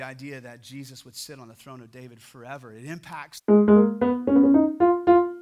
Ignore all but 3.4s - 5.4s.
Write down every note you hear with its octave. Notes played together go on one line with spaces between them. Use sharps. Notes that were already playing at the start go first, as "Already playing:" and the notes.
G#3
G#3
A#3
B3
C#4
B3
C#4
D#4
F4
F4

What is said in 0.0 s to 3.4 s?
idea that Jesus would sit on the throne of David forever, it impacts